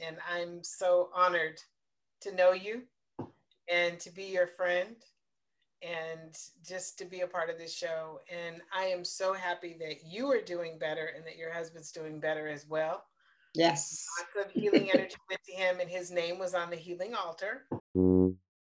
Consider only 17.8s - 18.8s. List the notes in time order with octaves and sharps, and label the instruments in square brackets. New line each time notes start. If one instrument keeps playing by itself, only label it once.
[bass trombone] F#2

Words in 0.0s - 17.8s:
And I'm so honored to know you and to be your friend and just to be a part of this show. And I am so happy that you are doing better and that your husband's doing better as well. Yes. Lots of healing energy went to him, and his name was on the healing altar.